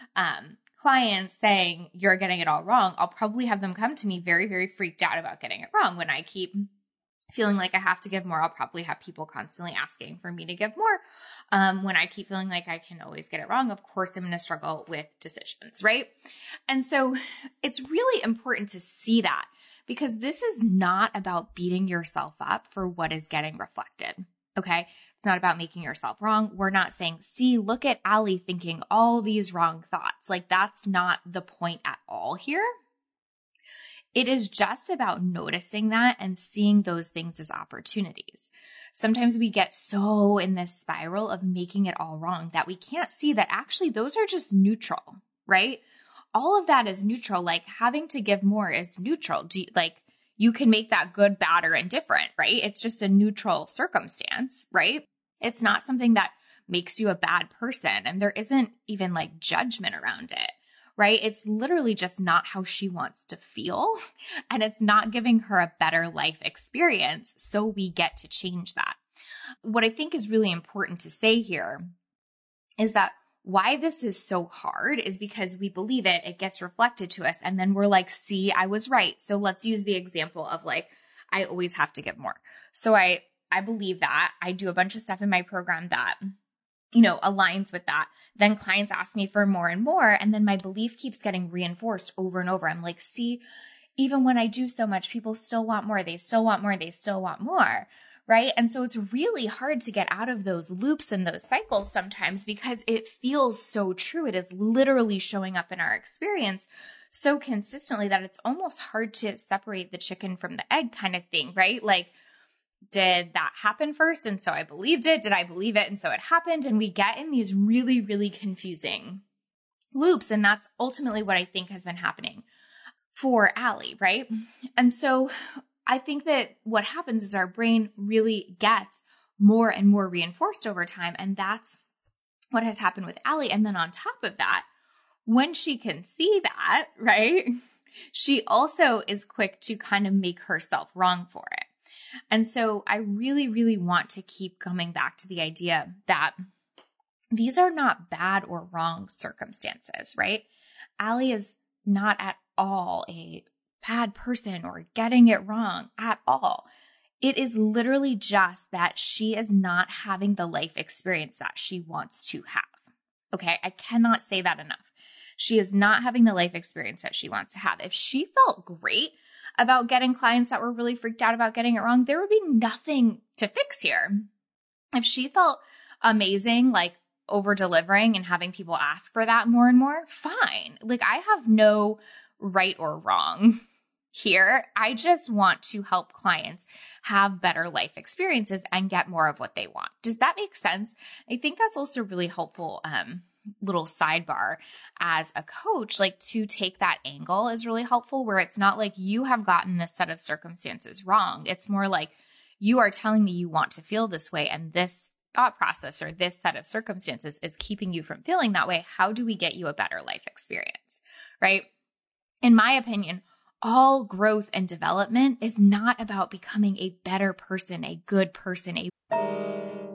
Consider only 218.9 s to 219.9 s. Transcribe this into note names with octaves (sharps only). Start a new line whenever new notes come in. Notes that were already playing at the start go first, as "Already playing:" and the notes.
D#3 G3 G#3 E5 A#5